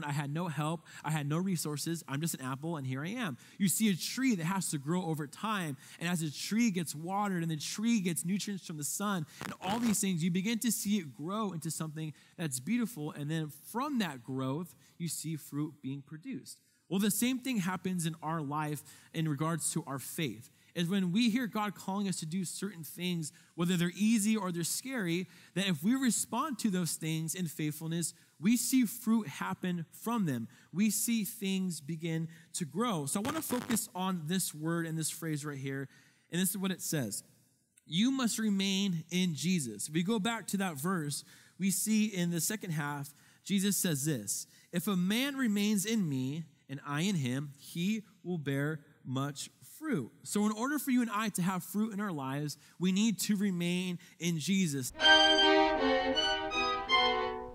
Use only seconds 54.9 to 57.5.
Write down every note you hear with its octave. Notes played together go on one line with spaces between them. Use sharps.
D#4 G4 G6
D#4 G4
C4 F#4 A4
D#4 G4 F#6
B3 E4 G4 D#6
B3 F#4 A4 C6